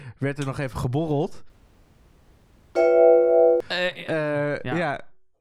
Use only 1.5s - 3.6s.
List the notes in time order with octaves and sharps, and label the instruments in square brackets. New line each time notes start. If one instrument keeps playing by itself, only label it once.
[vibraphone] F4 B4 C#5 E5 G5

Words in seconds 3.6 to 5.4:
Eh, Eh, Ja. ja.